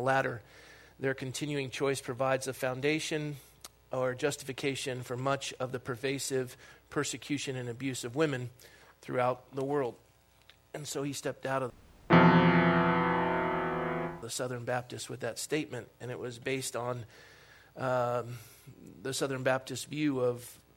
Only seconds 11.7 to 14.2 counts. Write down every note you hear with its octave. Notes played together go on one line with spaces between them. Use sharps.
F2 B2 E3 F3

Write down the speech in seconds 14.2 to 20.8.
the Southern Baptist with that statement, and it was based on um, the Southern Baptist view of,